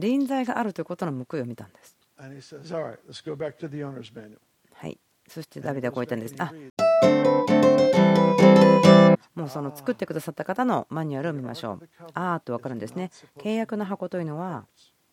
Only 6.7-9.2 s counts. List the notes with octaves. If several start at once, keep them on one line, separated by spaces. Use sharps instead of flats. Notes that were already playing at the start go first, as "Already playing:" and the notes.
E5
D3 A3 C4 C5
B4
D3 A3 C4 A4
C5
C5
E3 G3 C4 A4
B4
E3 G3 C4 A4
A4
B4
E3 G3 C4 D5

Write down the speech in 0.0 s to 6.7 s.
臨在があるということの報いを見たんです。はい。そしてダビデはこう言ったんです。あ